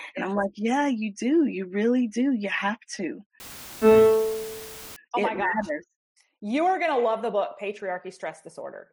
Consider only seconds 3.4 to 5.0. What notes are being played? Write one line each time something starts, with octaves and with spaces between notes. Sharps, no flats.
A3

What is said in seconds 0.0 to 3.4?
And I'm like, yeah, you do. You really do. You have to.